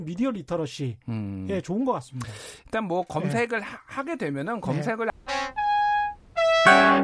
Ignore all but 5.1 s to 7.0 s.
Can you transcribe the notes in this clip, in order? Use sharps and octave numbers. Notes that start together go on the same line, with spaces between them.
C4 C#4
G#5
E5
G3 C#4 C#5 F#5 G5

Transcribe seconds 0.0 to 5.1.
미디어 리터러시 음. 예 좋은 것 같습니다. 일단 뭐 검색을 하, 게 되면은 검색을